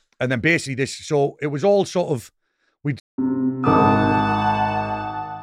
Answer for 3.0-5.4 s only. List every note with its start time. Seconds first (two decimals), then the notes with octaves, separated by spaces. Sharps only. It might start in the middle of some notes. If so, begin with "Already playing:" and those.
3.18 C3
3.64 G#1 F#5 A5 D6 D#6